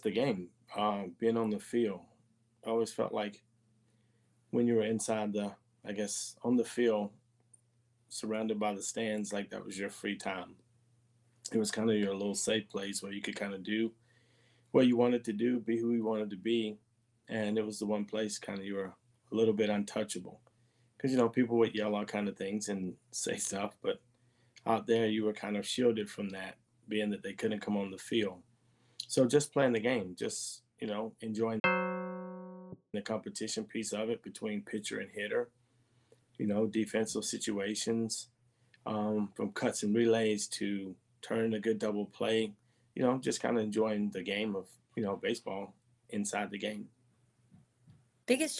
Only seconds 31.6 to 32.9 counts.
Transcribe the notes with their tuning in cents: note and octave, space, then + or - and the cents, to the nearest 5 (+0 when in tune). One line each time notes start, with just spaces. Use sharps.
F#3 +0 C5 +0